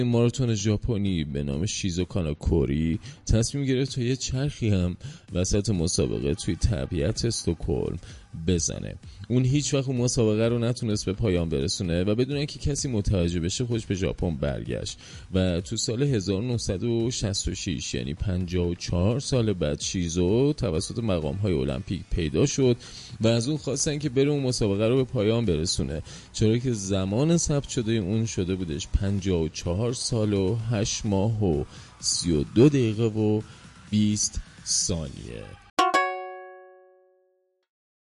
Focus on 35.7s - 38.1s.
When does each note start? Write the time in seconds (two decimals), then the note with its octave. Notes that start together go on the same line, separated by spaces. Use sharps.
35.79 F4 F#4
35.94 F#4 C#5